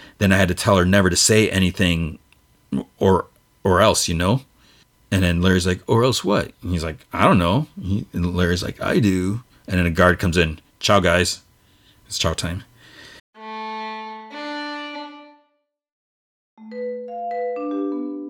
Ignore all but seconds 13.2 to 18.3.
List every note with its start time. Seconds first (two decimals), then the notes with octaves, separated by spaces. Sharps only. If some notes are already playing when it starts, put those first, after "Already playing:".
13.39 A3
14.32 D4
16.58 A3
16.72 B4
17.08 F5
17.31 B4
17.56 D4
17.71 G4
17.92 B3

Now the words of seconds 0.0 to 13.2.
Then I had to tell her never to say anything, or or else, you know. And then Larry's like, or else what? And he's like, I don't know. He, and Larry's like, I do. And then a guard comes in. Ciao, guys. It's chow time.